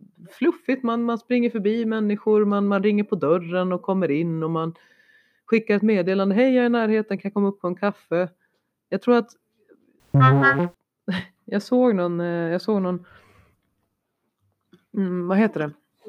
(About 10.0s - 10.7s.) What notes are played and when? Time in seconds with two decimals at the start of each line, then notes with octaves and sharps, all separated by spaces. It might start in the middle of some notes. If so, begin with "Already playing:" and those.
10.14 C#3
10.20 C3 C4
10.32 C#3
10.42 C3 C#4
10.54 C#3
10.59 F3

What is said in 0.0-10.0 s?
fluffigt. Man, man springer förbi människor, man, man ringer på dörren och kommer in och man skickar ett meddelande. Hej, jag är i närheten, kan jag komma upp på en kaffe? Jag tror att